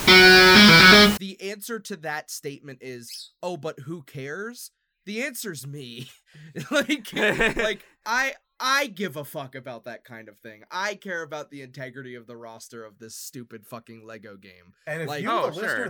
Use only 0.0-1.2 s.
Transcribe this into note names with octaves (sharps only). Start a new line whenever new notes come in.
F#3
G#3
E3
F#3
G#3